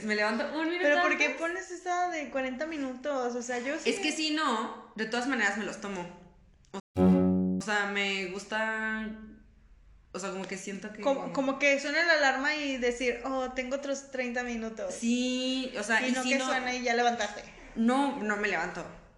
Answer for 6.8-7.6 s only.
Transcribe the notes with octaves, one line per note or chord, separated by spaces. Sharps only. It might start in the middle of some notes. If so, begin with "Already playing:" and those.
F#2